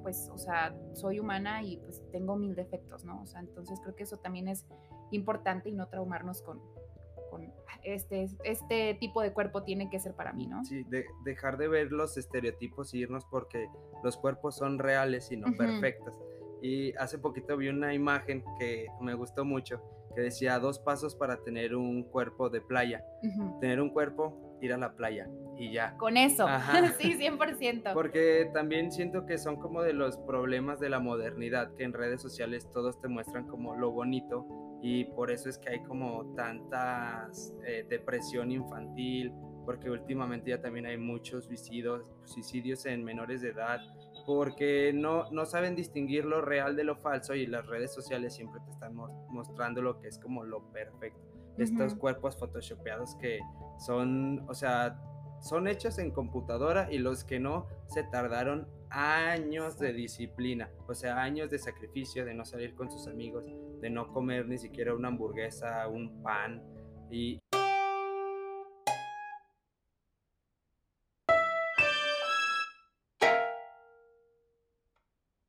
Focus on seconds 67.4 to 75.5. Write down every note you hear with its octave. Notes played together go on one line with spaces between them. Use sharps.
G4
G#5
E5
D5 G6 E7
E6 G#6
A#4 E5 F5 G5 G#5